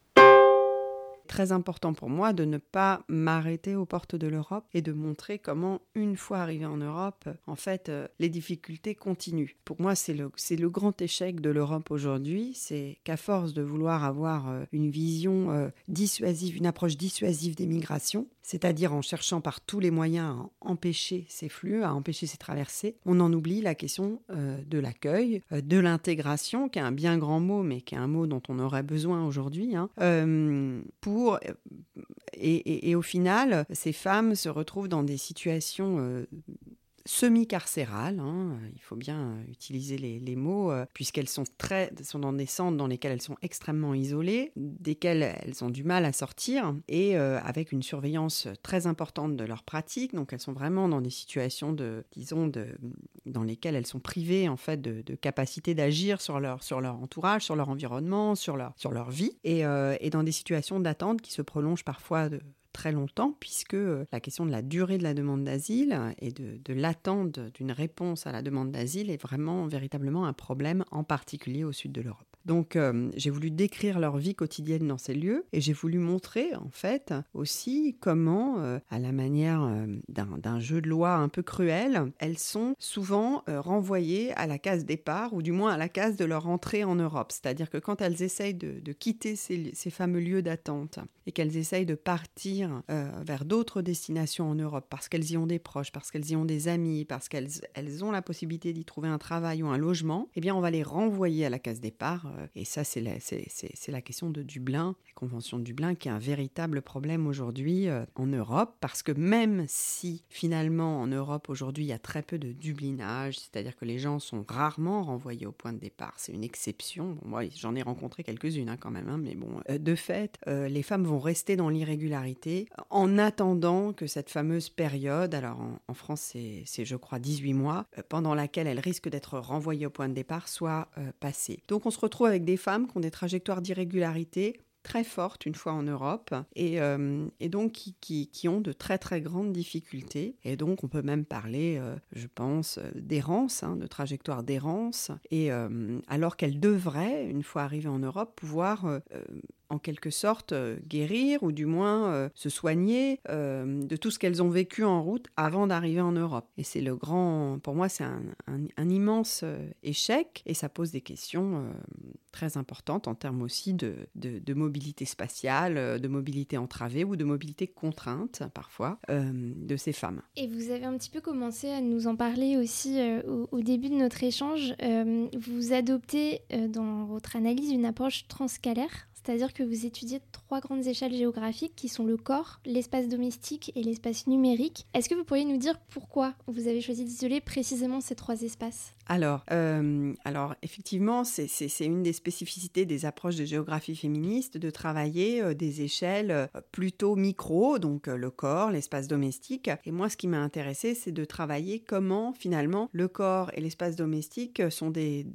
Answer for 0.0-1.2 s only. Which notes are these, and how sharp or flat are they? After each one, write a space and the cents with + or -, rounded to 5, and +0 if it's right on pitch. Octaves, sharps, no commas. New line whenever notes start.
G4 +25 C5 +25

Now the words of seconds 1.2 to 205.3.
très important pour moi de ne pas m'arrêter aux portes de l'Europe et de montrer comment, une fois arrivé en Europe, en fait, euh, les difficultés continuent. Pour moi, c'est le, le grand échec de l'Europe aujourd'hui, c'est qu'à force de vouloir avoir euh, une vision dissuasive, une approche dissuasive des migrations, c'est-à-dire en cherchant par tous les moyens à empêcher ces flux, à empêcher ces traversées, on en oublie la question de l'accueil, de l'intégration, qui est un bien grand mot, mais qui est un mot dont on aurait besoin aujourd'hui, hein, pour et, et, au final, ces femmes se retrouvent dans des situations semi-carcérales, hein, il faut bien utiliser les, mots, euh, puisqu'elles sont, très, sont dans des centres dans lesquels elles sont extrêmement isolées, desquels elles ont du mal à sortir, et euh, avec une surveillance très importante de leurs pratiques. Donc elles sont vraiment dans des situations de, disons, de, dans lesquelles elles sont privées en fait de, capacité d'agir sur leur, sur leur entourage, sur leur environnement, sur leur, sur leur vie, et, euh, et dans des situations d'attente qui se prolongent parfois de, très longtemps, puisque euh, la question de la durée de la demande d'asile et de, de l'attente d'une réponse à la demande d'asile est vraiment véritablement un problème, en particulier au sud de l'Europe. Donc euh, j'ai voulu décrire leur vie quotidienne dans ces lieux et j'ai voulu montrer en fait aussi comment, euh, à la manière euh, d'un jeu de loi un peu cruel, elles sont souvent renvoyées à la case départ ou du moins à la case de leur entrée en Europe. C'est-à-dire que quand elles essayent de, quitter ces, fameux lieux d'attente et qu'elles essayent de partir vers d'autres destinations en Europe parce qu'elles y ont des proches, parce qu'elles y ont des amis, parce qu'elles elles ont la possibilité d'y trouver un travail ou un logement, eh bien on va les renvoyer à la case départ et ça, c'est la, question de Dublin, la Convention de Dublin, qui est un véritable problème aujourd'hui euh, en Europe, parce que même si finalement en Europe aujourd'hui il y a très peu de dublinage, c'est-à-dire que les gens sont rarement renvoyés au point de départ, c'est une exception. Moi, j'en ai rencontré quelques-unes hein, quand même, hein, mais bon, euh, de fait, les femmes vont rester dans l'irrégularité en attendant que cette fameuse période, alors en, France c'est je crois 18 mois, pendant laquelle elles risquent d'être renvoyées au point de départ, soit passée. Donc on se retrouve avec des femmes qui ont des trajectoires d'irrégularité très fortes une fois en Europe et, euh, donc qui, ont de très très grandes difficultés. Et donc on peut même parler, euh, je pense, euh, d'errance, hein, de trajectoire d'errance, et alors qu'elles devraient, une fois arrivées en Europe, pouvoir en quelque sorte euh, guérir ou du moins euh, se soigner euh, de tout ce qu'elles ont vécu en route avant d'arriver en Europe. Et c'est le grand, pour moi, c'est un, immense échec et ça pose des questions très importantes en termes aussi de, mobilité spatiale, de mobilité entravée ou de mobilité contrainte parfois de ces femmes. Et vous avez un petit peu commencé à nous en parler aussi au, au, début de notre échange. vous adoptez dans votre analyse une approche transcalaire c'est-à-dire que vous étudiez trois grandes échelles géographiques qui sont le corps, l'espace domestique et l'espace numérique. Est-ce que vous pourriez nous dire pourquoi vous avez choisi d'isoler précisément ces trois espaces? Alors, euh, alors, effectivement, c'est une des spécificités des approches de géographie féministe de travailler euh, des échelles euh, plutôt micro, donc le corps, l'espace domestique. Et moi, ce qui m'a intéressé, c'est de travailler comment finalement le corps et l'espace domestique sont des,